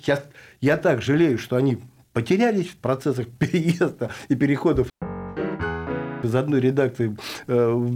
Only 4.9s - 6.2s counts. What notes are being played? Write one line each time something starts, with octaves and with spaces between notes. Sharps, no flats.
F#1
D#3 F#3 G3 E4
E2 G#4 F#6
C#3 E3 B3